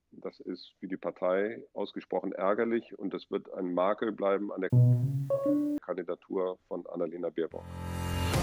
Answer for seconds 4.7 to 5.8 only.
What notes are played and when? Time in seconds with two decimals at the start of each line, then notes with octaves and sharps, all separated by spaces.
4.73 B2
5.03 C#3
5.30 C#5
5.46 D4